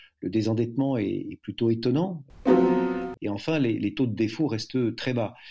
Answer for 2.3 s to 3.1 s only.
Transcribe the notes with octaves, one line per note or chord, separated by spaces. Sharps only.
F3 F#3 B3 C4